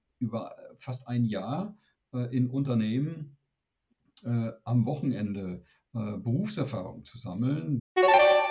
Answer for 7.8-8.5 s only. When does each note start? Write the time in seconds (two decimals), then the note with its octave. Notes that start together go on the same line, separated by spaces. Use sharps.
7.97 F#4
8.02 C#5
8.08 A5
8.13 G5
8.19 D5